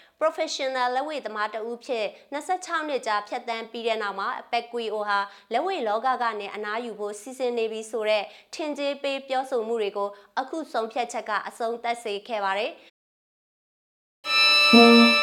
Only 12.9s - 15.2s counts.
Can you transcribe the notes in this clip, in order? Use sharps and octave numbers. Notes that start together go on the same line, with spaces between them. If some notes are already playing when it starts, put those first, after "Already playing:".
D5 E6
A#3